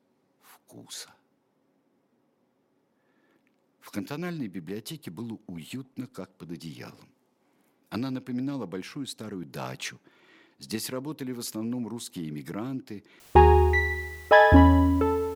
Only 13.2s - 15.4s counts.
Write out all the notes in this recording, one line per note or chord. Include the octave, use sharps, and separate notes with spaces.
D#2 F#4 G#4 G#5 A#5
B6
A4 D#5 G#5 B5 G#6 A6
E2 C#4 B5
A4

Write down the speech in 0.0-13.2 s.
вкуса. В кантональной библиотеке было уютно, как под одеялом. Она напоминала большую старую дачу. Здесь работали в основном русские эмигранты,